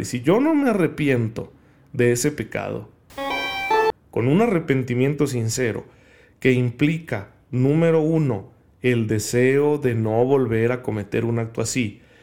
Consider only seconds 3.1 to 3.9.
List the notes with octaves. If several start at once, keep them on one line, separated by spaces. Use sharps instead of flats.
C#4
G5 B5
A4 A5 D6